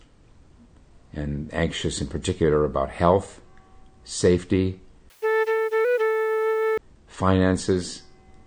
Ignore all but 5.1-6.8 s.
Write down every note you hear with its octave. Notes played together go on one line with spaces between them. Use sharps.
A4
A4
A4
B4
A4